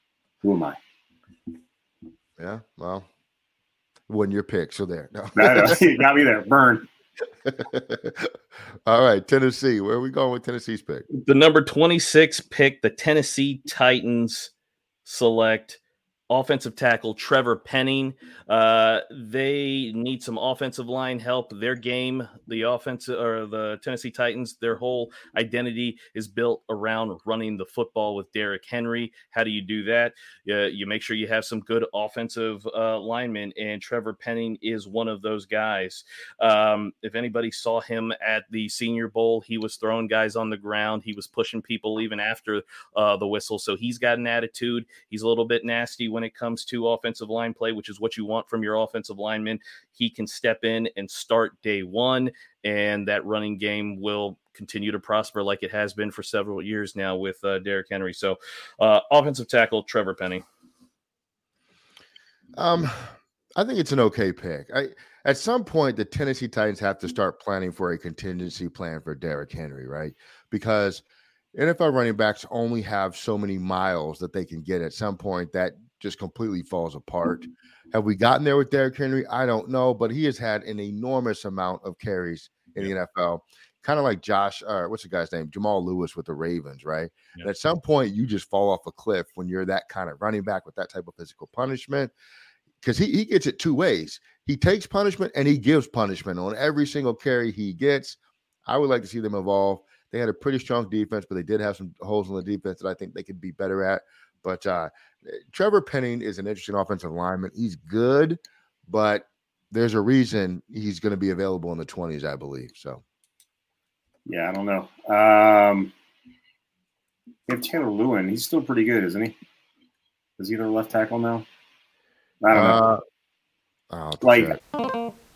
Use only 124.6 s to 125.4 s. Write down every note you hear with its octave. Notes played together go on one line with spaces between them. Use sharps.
D4
A#3
C4
C5
A#3